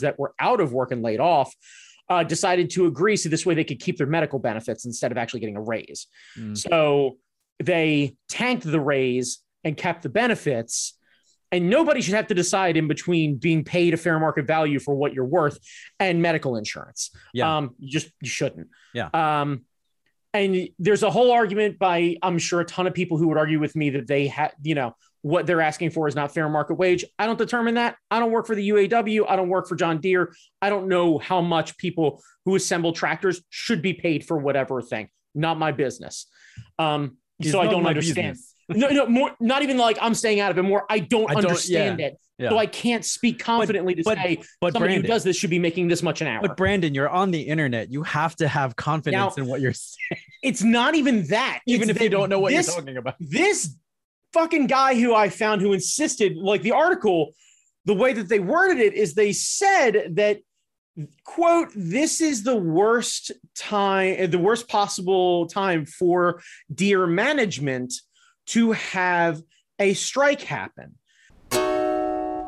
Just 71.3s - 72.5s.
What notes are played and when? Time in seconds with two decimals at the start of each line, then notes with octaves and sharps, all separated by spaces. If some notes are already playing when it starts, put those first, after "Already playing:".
71.51 D#4 F4 F#4 A4 C#5